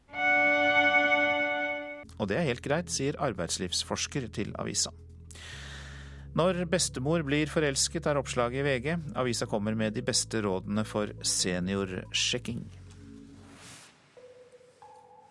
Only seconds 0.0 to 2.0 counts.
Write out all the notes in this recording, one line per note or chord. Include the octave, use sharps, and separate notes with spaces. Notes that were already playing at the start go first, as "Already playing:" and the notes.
D4 F#5